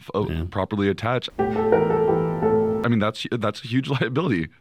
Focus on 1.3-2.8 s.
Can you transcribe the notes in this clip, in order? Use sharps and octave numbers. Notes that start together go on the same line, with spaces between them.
A2 G4
A4
E3 A#4
A4
E3 G4
A2 A4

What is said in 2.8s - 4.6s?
I mean, that's that's a huge liability.